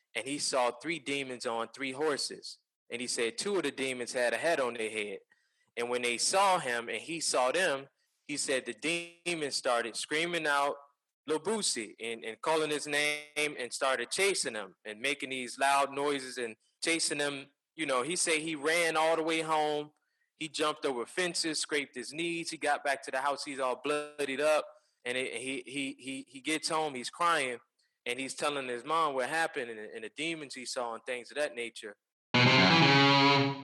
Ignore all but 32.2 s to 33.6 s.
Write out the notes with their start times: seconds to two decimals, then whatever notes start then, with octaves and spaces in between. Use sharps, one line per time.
32.35 B2
32.47 C3
32.58 F#2
32.70 E3
32.82 C#3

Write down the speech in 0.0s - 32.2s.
and he saw three demons on three horses. And he said two of the demons had a head on their head. And when they saw him and he saw them, he said the demons started screaming out Boosie and, and calling his name and started chasing him and making these loud noises and chasing him. You know, he said he ran all the way home. He jumped over fences, scraped his knees. He got back to the house. He's all bloodied up. And it, he, he, he, he gets home. He's crying and he's telling his mom what happened and, and the demons he saw and things of that nature.